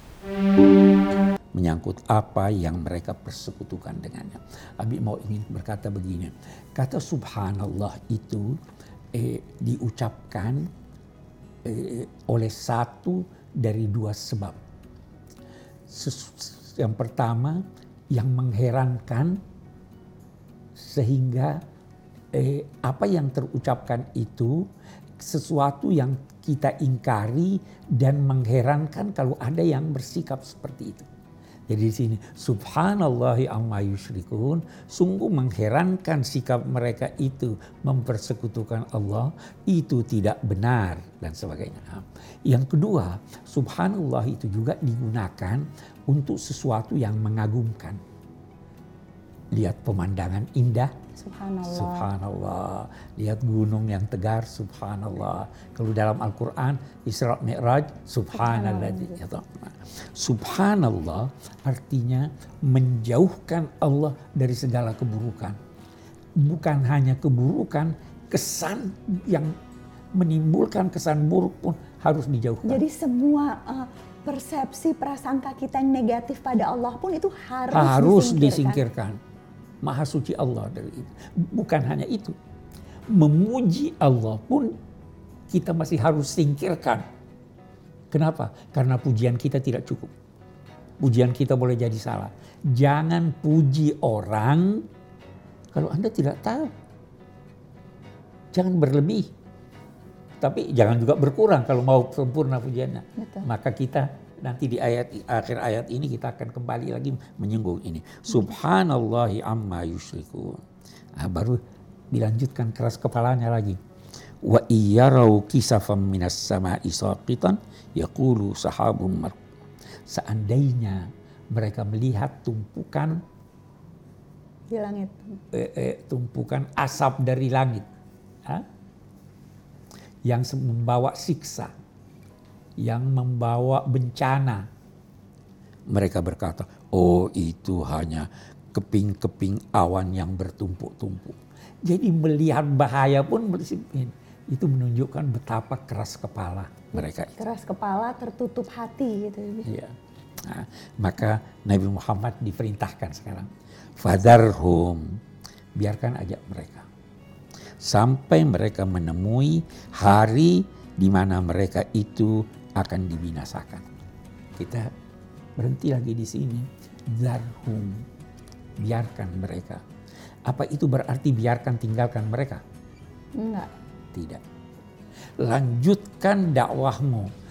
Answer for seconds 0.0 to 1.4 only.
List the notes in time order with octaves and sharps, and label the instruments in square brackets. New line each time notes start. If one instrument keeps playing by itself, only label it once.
[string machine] G3
[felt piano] D4 G4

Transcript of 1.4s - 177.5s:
menyangkut apa yang mereka persekutukan dengannya. Abi mau ingin berkata begini. Kata subhanallah itu eh, diucapkan eh, oleh satu dari dua sebab. Yang pertama yang mengherankan sehingga eh, apa yang terucapkan itu sesuatu yang kita ingkari dan mengherankan kalau ada yang bersikap seperti itu. Jadi di sini subhanallahi amma yusyrikun sungguh mengherankan sikap mereka itu mempersekutukan Allah itu tidak benar dan sebagainya. Yang kedua, subhanallah itu juga digunakan untuk sesuatu yang mengagumkan. Lihat pemandangan indah, Subhanallah. Subhanallah. Lihat gunung yang tegar, subhanallah. Kalau dalam Al-Quran, Isra Mi'raj, subhanallah. Subhanallah artinya menjauhkan Allah dari segala keburukan. Bukan hanya keburukan, kesan yang menimbulkan kesan buruk pun harus dijauhkan. Jadi semua uh, persepsi prasangka kita yang negatif pada Allah pun itu harus, harus disingkirkan. disingkirkan Maha suci Allah dari itu. Bukan hanya itu. Memuji Allah pun kita masih harus singkirkan. Kenapa? Karena pujian kita tidak cukup. Pujian kita boleh jadi salah. Jangan puji orang kalau Anda tidak tahu. Jangan berlebih. Tapi jangan juga berkurang kalau mau sempurna pujiannya. Betul. Maka kita nanti di ayat akhir ayat ini kita akan kembali lagi menyinggung ini. Subhanallahi amma yusyrikun. Nah, baru dilanjutkan keras kepalanya lagi. Wa iyyarau kisafam minas sama'i saqitan yaqulu sahabun mar. Seandainya mereka melihat tumpukan di langit. Eh, eh, tumpukan asap dari langit. Ha? Yang membawa siksa yang membawa bencana. Mereka berkata, oh itu hanya keping-keping awan yang bertumpuk-tumpuk. Jadi melihat bahaya pun itu menunjukkan betapa keras kepala mereka. Keras kepala tertutup hati gitu. Iya. Nah, maka Nabi Muhammad diperintahkan sekarang. Fadarhum, biarkan aja mereka. Sampai mereka menemui hari di mana mereka itu akan dibinasakan. Kita berhenti lagi di sini. Zarhum. Biarkan mereka. Apa itu berarti biarkan tinggalkan mereka? Enggak. Tidak. lanjutkan dakwahmu.